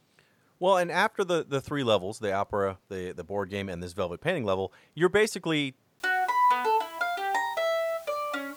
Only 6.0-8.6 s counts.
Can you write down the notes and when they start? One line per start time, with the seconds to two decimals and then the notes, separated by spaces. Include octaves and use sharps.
6.04 F#4
6.28 B5
6.50 B3
6.65 A4
6.80 E4
7.01 F5
7.17 G4
7.35 A#5
7.57 E5
8.07 D5
8.33 C#4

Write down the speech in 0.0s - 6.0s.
Well, and after the the three levels, the opera, the the board game, and this velvet painting level, you're basically